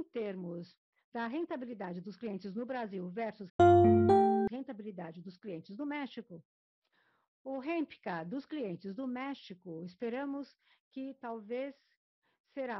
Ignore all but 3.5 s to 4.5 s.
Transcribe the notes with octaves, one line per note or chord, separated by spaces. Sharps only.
G2 F4 F5
A3
A3 G4 G5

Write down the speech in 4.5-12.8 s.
rentabilidade dos clientes do México, o REMPCA dos clientes do México, esperamos que talvez será